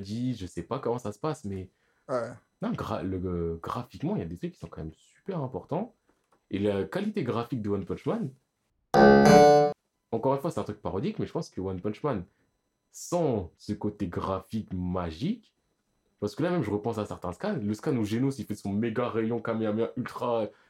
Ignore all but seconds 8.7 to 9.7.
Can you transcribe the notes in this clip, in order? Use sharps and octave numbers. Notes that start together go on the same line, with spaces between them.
C#2
D3